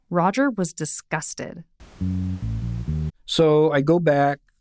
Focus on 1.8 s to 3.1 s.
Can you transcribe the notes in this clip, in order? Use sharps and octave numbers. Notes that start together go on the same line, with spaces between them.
F#2
A1
A#1
D#2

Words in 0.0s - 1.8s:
Roger was disgusted.